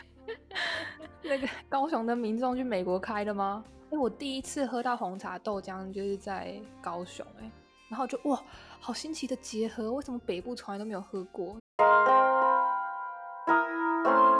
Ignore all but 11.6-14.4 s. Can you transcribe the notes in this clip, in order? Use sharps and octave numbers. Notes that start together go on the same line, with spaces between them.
G#3 A#4 F5 C6
C4 G5
B5
E4 A#4 D#6
A3 C4 C#4 C6